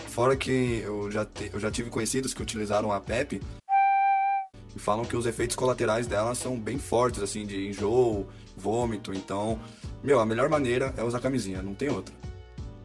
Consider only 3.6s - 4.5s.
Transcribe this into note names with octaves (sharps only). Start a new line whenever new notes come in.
G5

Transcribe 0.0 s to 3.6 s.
Fora que eu já, te- eu já tive conhecidos que utilizaram a PEP